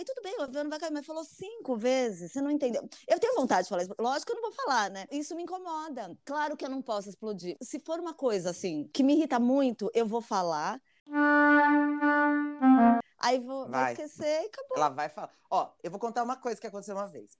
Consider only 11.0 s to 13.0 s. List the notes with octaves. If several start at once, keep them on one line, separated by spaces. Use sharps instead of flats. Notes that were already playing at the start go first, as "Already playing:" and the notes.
D4
D4
C4
A#3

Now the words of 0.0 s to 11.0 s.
Tudo bem, o avião não vai cair, mas falou cinco vezes, você não entendeu. Eu tenho vontade de falar isso. Lógico que eu não vou falar, né? Isso me incomoda. Claro que eu não posso explodir. Se for uma coisa assim que me irrita muito, eu vou falar.